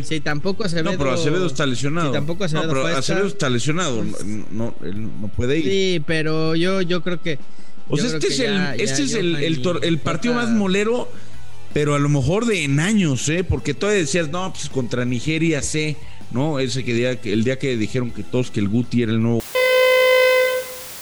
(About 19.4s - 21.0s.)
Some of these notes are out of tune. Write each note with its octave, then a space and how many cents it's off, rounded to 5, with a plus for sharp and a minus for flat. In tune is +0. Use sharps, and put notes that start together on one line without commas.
C5 -40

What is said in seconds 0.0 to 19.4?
Sí, tampoco Acevedo. No, pero Acevedo está lesionado. tampoco Acevedo, no, pero Acevedo está lesionado. No, él no puede ir. Sí, pero yo, yo creo que este es, el, este es el, el, partido más molero, pero a lo mejor de en años, ¿eh? Porque todavía decías, no, pues contra Nigeria sé, ¿no? Ese que día, el día que dijeron que todos que el Guti era el nuevo